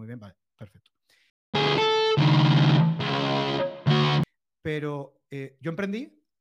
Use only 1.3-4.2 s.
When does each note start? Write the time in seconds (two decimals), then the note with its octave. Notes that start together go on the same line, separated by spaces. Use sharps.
1.55 D2 G#4
1.78 A4
2.18 C#2 D#3
3.00 C#2
3.87 D2 F#4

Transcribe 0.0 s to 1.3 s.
muy bien, vale, perfecto.